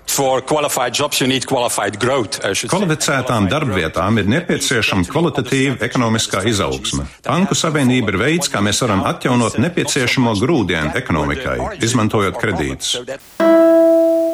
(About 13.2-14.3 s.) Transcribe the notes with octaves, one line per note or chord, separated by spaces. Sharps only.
E4